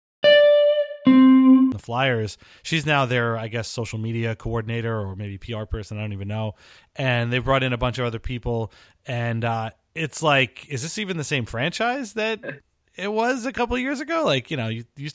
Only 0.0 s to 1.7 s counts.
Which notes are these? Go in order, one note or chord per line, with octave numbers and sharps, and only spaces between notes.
D5
C4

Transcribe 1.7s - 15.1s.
the Flyers, she's now their, I guess, social media coordinator or maybe PR person. I don't even know. And they brought in a bunch of other people, and uh, it's like, is this even the same franchise that? It was a couple years ago. Like, you know, you used